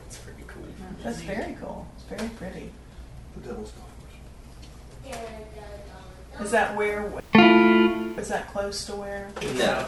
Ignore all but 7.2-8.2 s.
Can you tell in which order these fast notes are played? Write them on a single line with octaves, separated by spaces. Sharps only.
A3 F4 E4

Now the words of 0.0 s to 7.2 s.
It's pretty cool. That's very cool. It's very pretty. The devil's golf Is that where?